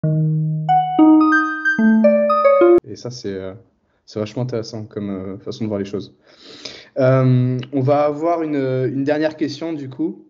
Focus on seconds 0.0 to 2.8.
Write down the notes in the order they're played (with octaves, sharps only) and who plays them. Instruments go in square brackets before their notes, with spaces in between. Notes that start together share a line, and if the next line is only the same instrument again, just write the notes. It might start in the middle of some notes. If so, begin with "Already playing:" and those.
[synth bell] D#3
F#5
D#4
D#6
G6
G6
A3
D5
D#6
C#5
F4